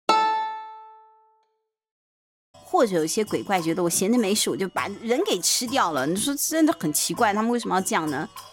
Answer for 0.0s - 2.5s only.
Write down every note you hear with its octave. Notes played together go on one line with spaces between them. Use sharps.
A4